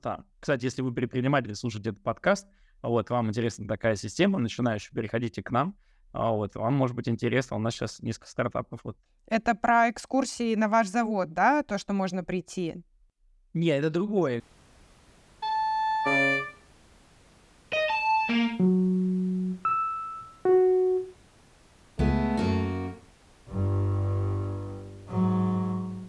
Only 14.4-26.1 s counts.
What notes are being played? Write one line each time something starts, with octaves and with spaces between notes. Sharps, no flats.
A5
C#3 D5
D#5
A5
A#3
F#3
E6
F#4
C#2 G#3 A3 B3
F#2 A#3 F#4
G1 G2
G#2 F#3